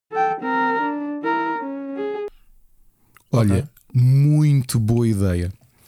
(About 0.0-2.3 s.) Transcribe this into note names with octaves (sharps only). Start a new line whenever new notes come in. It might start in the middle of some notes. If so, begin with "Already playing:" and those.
A4 G5
C4 A#4
D4
E4 A#4
C#4
G#4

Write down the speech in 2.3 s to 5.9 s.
Olha, okay. muito boa ideia.